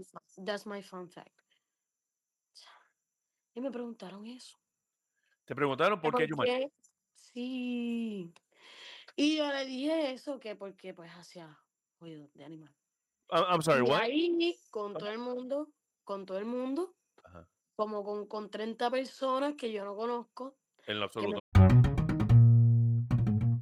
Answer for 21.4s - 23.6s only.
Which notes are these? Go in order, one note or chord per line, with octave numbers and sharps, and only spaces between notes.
F#2
B2
C#3
D#3
D#3
G#2
A#2
B2
A#2
G#2
A#2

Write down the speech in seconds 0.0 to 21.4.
my, that's my fun fact. Y me preguntaron eso. Te preguntaron por qué Jumanji. Sí. Y yo le dije eso, que porque pues hacía de animal. I'm, I'm sorry, y what? ahí, con todo el mundo, con todo el mundo, Ajá. como con, con 30 personas que yo no conozco, En lo que absoluto.